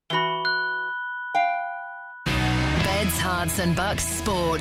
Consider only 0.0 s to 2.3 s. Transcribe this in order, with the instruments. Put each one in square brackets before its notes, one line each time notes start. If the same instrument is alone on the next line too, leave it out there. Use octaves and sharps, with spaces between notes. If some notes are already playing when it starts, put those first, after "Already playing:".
[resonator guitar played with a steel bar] E3 F#4 [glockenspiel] B5 G7
[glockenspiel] F#6
[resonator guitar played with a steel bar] F5 G5